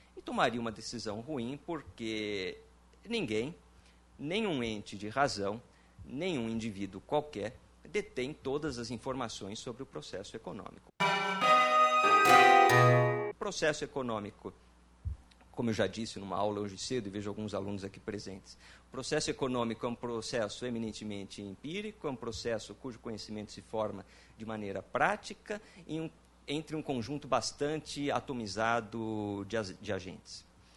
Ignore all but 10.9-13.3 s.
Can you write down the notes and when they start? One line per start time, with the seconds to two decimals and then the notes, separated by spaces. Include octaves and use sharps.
11.00 F#3
11.41 B3 D#5 D#6
12.04 G#2 A3 G4
12.25 G#3 B3 C4 F4 G4
12.70 B2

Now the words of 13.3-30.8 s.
O processo econômico, como eu já disse numa aula hoje cedo, e vejo alguns alunos aqui presentes, o processo econômico é um processo eminentemente empírico, é um processo cujo conhecimento se forma de maneira prática e um entre um conjunto bastante atomizado de, de agentes.